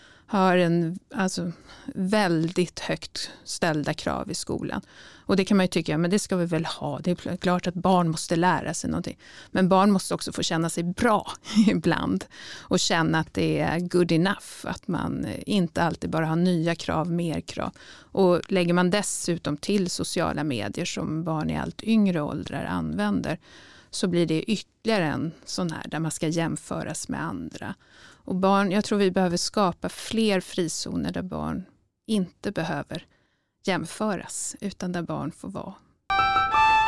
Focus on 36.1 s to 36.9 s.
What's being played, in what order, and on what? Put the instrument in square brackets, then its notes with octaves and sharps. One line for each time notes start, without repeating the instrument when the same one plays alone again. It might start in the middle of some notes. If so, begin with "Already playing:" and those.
Already playing: [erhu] G5 [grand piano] D6
[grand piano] E6
E6
[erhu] A5 [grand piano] D6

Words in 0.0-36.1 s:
har en, alltså, väldigt högt ställda krav i skolan. Och det kan man ju tycka, men det ska vi väl ha. Det är klart att barn måste lära sig någonting. Men barn måste också få känna sig bra ibland och känna att det är good enough. Att man eh, inte alltid bara har nya krav, mer krav. Och lägger man dessutom till sociala medier som barn i allt yngre åldrar använder så blir det ytterligare en sån här där man ska jämföras med andra. Och barn, jag tror vi behöver skapa fler frizoner där barn inte behöver jämföras utan där barn får vara